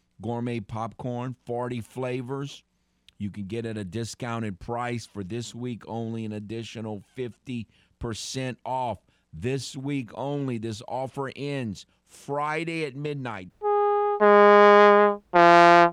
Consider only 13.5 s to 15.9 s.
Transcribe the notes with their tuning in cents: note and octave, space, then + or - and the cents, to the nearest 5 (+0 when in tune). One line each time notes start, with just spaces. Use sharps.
G#4 -15
G#3 -20
F3 -25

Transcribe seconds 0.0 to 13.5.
gourmet popcorn, 40 flavors. You can get at a discounted price for this week only an additional 50% off this week only. This offer ends Friday at midnight.